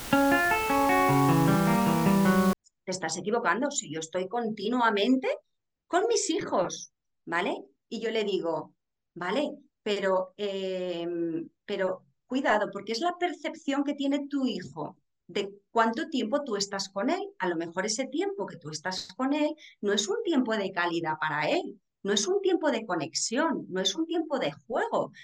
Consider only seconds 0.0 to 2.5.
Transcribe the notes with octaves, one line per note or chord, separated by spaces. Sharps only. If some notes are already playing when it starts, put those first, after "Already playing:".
C#4
F4
A4
C#4
F#4
C#3
E3
G3
A#3
E3
G3
F#3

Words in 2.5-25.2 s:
te estás equivocando, si yo estoy continuamente con mis hijos, ¿vale? Y yo le digo, vale, pero, eh, pero cuidado, porque es la percepción que tiene tu hijo de cuánto tiempo tú estás con él. A lo mejor ese tiempo que tú estás con él no es un tiempo de calidad para él, no es un tiempo de conexión, no es un tiempo de juego,